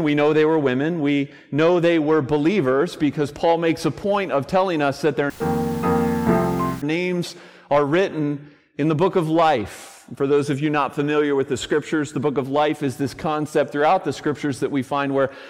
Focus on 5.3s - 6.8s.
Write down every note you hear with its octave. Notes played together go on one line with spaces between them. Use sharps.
F2 D#3 A#3
F2 D#3 A#3 D#6
C2 C3 F3 A3 C4
C6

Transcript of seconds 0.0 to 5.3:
We know they were women. We know they were believers because Paul makes a point of telling us that their